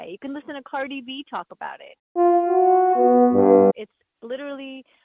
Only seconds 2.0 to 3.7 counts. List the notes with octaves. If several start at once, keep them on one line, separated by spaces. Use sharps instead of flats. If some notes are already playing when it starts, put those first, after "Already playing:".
F4
F#4
B3
G2